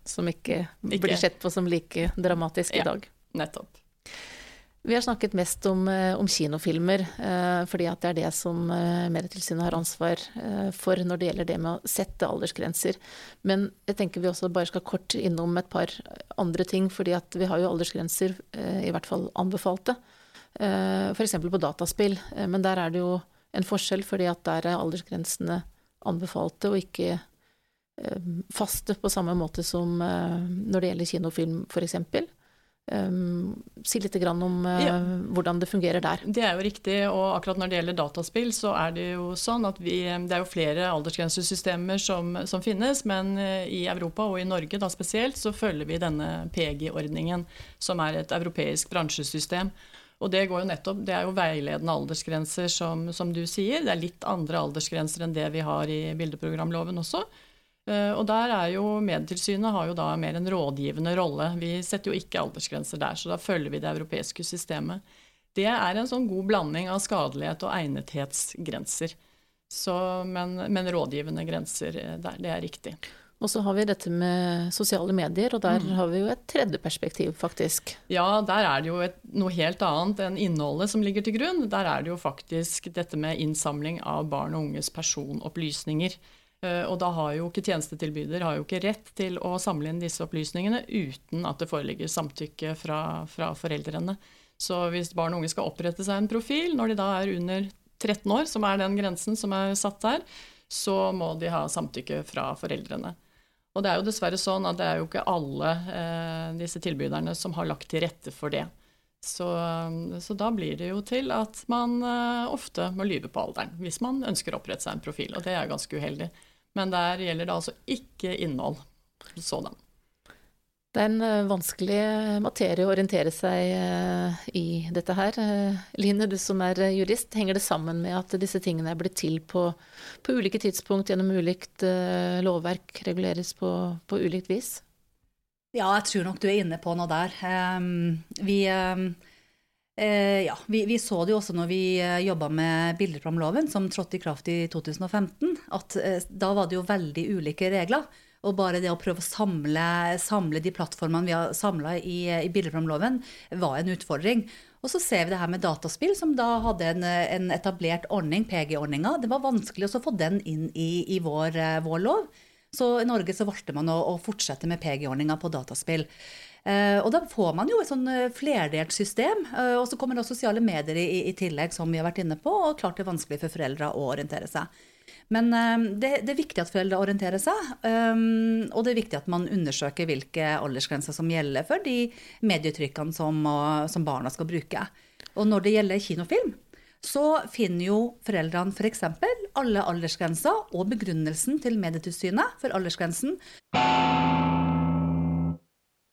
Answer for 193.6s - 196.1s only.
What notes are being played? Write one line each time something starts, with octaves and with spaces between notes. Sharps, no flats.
E2 C4 B4 F#5 A5